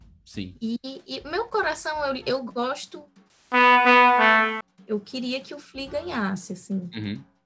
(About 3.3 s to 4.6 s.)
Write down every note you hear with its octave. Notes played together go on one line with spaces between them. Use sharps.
B3
B3
A3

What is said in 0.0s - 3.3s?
Sim. E, e meu coração, eu, eu gosto,